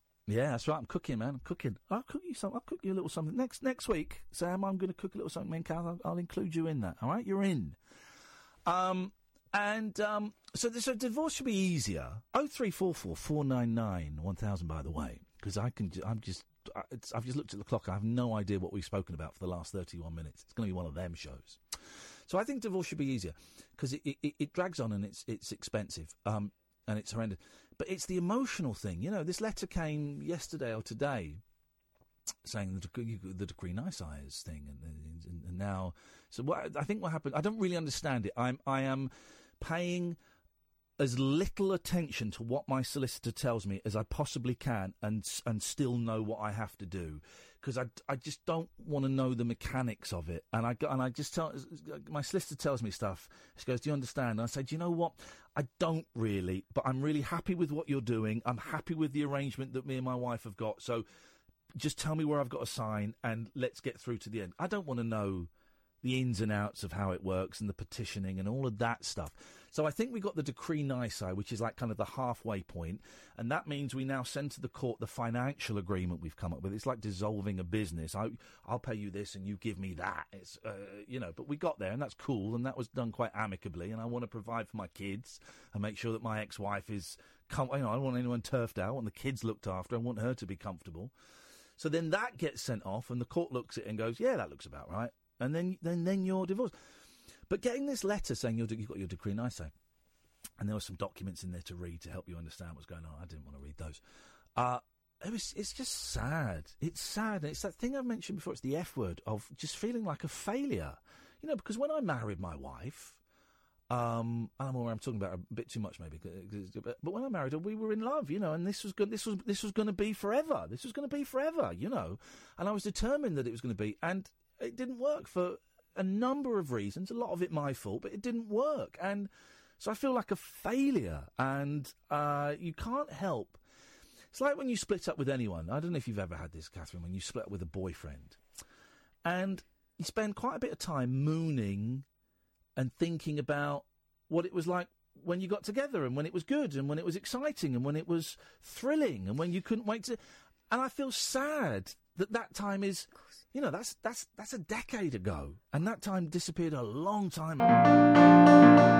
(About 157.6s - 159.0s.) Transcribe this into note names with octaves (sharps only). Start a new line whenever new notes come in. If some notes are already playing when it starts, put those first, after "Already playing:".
Already playing: F3 A#3
A#2
D4
F3 D4
D4
A#2
D4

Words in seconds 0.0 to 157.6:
Yeah, that's right. I'm cooking, man. I'm cooking. I'll cook you some. I'll cook you a little something next next week, Sam. I'm going to cook a little something. Me and Cal, I'll, I'll include you in that. All right, you're in. Um, and um, so so divorce should be easier. Oh three four four four nine nine one thousand. By the way, because I can. I'm just. I- I've just looked at the clock. I have no idea what we've spoken about for the last 31 minutes. It's going to be one of them shows. So I think divorce should be easier because it, it, it drags on and it's it's expensive um, and it's horrendous. But it's the emotional thing. You know, this letter came yesterday or today saying the decree, the decree nisi thing, and, and, and now. So what I think what happened, I don't really understand it. I'm I am paying as little attention to what my solicitor tells me as I possibly can, and and still know what I have to do, because I, I just don't want to know the mechanics of it, and I and I just tell uh, my solicitor tells me stuff. She goes, "Do you understand?" And I say, "Do you know what? I don't really, but I'm really happy with what you're doing. I'm happy with the arrangement that me and my wife have got. So just tell me where I've got to sign, and let's get through to the end. I don't want to know." the ins and outs of how it works and the petitioning and all of that stuff. So I think we got the decree nisi, which is like kind of the halfway point, and that means we now send to the court the financial agreement we've come up with. It's like dissolving a business. I, I'll pay you this and you give me that. It's uh, you know, but we got there and that's cool and that was done quite amicably. And I want to provide for my kids and make sure that my ex-wife is, com- you know, I don't want anyone turfed out. I want the kids looked after. I want her to be comfortable. So then that gets sent off, and the court looks at it and goes, "Yeah, that looks about right." And then, then, then you're divorced. But getting this letter saying you're, you've got your decree nisi, and there were some documents in there to read to help you understand what's going on. I didn't want to read those. Uh, it was, it's just sad. It's sad. And it's that thing I've mentioned before. It's the F word of just feeling like a failure. You know, because when I married my wife, um, and I'm aware I'm talking about a bit too much, maybe. But when I married her, we were in love, you know, and this was good. This was this was going to be forever. This was going to be forever, you know. And I was determined that it was going to be, and it didn't work for a number of reasons. A lot of it my fault, but it didn't work, and so I feel like a failure. And uh, you can't help. It's like when you split up with anyone. I don't know if you've ever had this, Catherine. When you split up with a boyfriend, and you spend quite a bit of time mooning and thinking about what it was like when you got together and when it was good and when it was exciting and when it was thrilling and when you couldn't wait to. And I feel sad that that time is, you know, that's that's that's a decade ago, and that time disappeared a long time